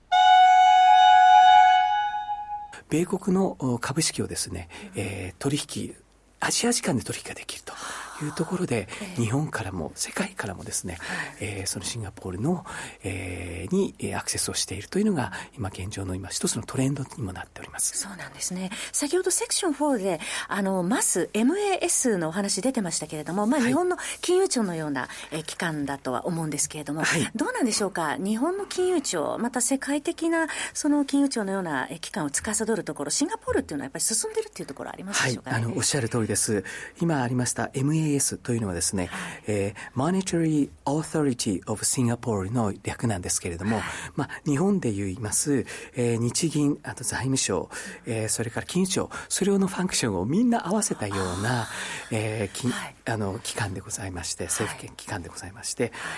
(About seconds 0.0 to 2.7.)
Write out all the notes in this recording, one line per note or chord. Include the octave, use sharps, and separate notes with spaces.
F#5 G#5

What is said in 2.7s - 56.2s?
米国の株式をですね、えー、取引、アジア時間で取引ができると。いうところで、日本からも世界からもですね、えー、そのシンガポールの、えー、にアクセスをしているというのが、今現状の今一つのトレンドにもなっております。そうなんですね。先ほどセクション4で、あの、マス、MAS のお話出てましたけれども、まあ、日本の金融庁のような、えー、機関だとは思うんですけれども、はい、どうなんでしょうか？日本の金融庁、また世界的なその金融庁のような機関を司るところ、シンガポールっていうのはやっぱり進んでるっていうところありますでしょうか、ね、はい、あの、おっしゃる通りです。今ありました MAS MAS というのはですね、はい、えー、Monetary Authority of Singapore の略なんですけれども、はい、まあ、日本で言います、えー、日銀、あと財務省、えー、それから金融庁、それのファンクションをみんな合わせたような、えー、きはい、あの、機関でございまして、政府権機関でございまして、